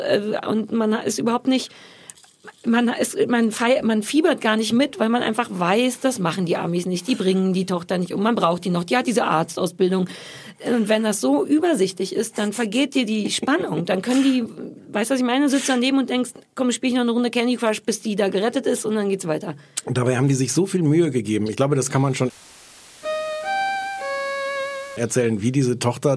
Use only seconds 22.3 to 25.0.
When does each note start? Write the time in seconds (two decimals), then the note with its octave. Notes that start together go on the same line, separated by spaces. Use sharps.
23.04 D#5
23.45 G5
24.01 C#5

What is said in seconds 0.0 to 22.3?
äh, und man ist überhaupt nicht man ist, man, fei- man fiebert gar nicht mit, weil man einfach weiß, das machen die Amis nicht. Die bringen die Tochter nicht um. Man braucht die noch. Die hat diese Arztausbildung. Und wenn das so übersichtlich ist, dann vergeht dir die Spannung. Dann können die, weißt du, was ich meine? Sitzt daneben und denkst, komm, spiel ich noch eine Runde Candy Crush, bis die da gerettet ist und dann geht's weiter. Und dabei haben die sich so viel Mühe gegeben. Ich glaube, das kann man schon